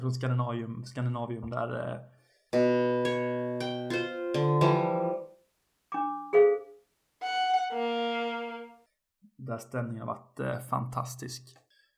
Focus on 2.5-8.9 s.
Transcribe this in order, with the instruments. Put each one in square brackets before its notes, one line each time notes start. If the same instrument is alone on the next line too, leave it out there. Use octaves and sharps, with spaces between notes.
[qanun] B2
C#5
G5
F4 C5
D3
E3 F3 G3
[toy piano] D4 D6
G#4 A4 C5 F5
[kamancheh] F#5
A#3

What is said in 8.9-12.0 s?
där stämningen har varit eh, fantastisk.